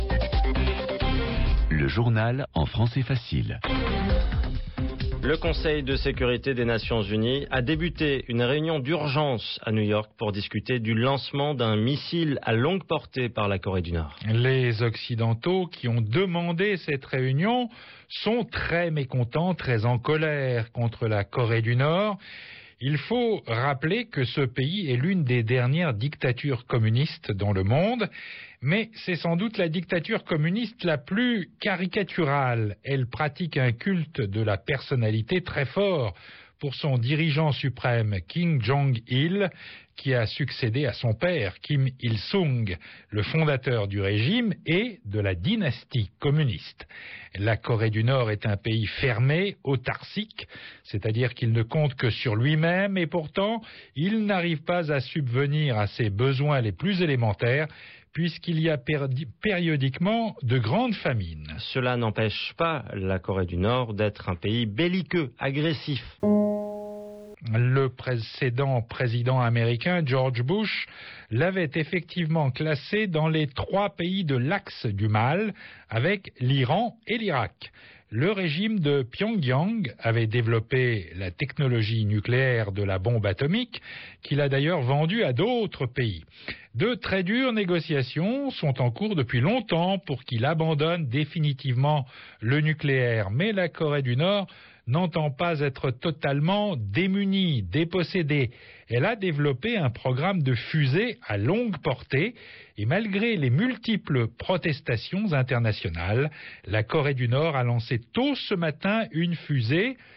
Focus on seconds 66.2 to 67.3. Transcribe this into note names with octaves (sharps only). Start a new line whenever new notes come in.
G#3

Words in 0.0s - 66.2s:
Le journal en français facile. Le Conseil de sécurité des Nations Unies a débuté une réunion d'urgence à New York pour discuter du lancement d'un missile à longue portée par la Corée du Nord. Les Occidentaux qui ont demandé cette réunion sont très mécontents, très en colère contre la Corée du Nord. Il faut rappeler que ce pays est l'une des dernières dictatures communistes dans le monde, mais c'est sans doute la dictature communiste la plus caricaturale. Elle pratique un culte de la personnalité très fort pour son dirigeant suprême Kim Jong-il, qui a succédé à son père Kim Il-sung, le fondateur du régime et de la dynastie communiste. La Corée du Nord est un pays fermé, autarcique, c'est-à-dire qu'il ne compte que sur lui-même et pourtant il n'arrive pas à subvenir à ses besoins les plus élémentaires puisqu'il y a périodiquement de grandes famines. Cela n'empêche pas la Corée du Nord d'être un pays belliqueux, agressif.